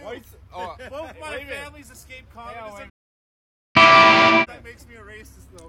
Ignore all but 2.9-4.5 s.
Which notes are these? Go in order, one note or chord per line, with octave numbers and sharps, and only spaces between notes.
A2 A#3 E4 G4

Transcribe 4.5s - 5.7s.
that makes me a racist, though.